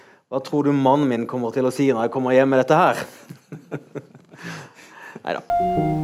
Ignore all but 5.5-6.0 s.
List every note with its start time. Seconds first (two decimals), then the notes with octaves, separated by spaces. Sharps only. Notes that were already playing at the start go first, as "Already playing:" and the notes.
Already playing: F5
5.60 F#3
5.77 D#3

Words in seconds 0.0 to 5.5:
Hva tror du mannen min kommer til å si når jeg kommer hjem med dette her? Nei da.